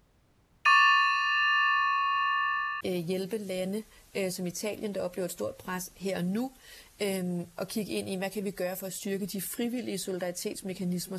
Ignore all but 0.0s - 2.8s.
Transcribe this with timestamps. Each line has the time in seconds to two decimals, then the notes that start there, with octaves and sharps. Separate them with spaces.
0.65 C#6 D6 A6 D#7 F7